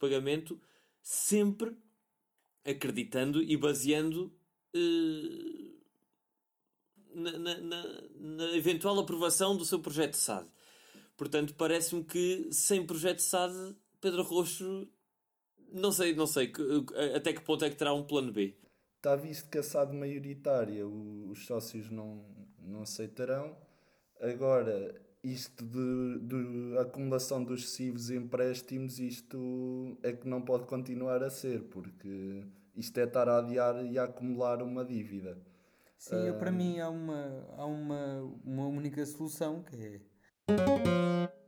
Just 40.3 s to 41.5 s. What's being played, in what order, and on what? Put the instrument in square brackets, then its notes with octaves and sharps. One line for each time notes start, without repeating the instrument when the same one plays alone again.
[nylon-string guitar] G#3
F#3
C#4
A#3
F3